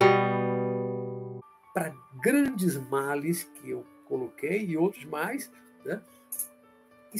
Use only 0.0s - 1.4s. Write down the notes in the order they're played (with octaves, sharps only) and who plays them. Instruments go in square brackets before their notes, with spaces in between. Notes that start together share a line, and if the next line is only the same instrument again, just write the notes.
[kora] B2 G3 B3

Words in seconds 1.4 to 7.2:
para grandes males que eu coloquei e outros mais, né, que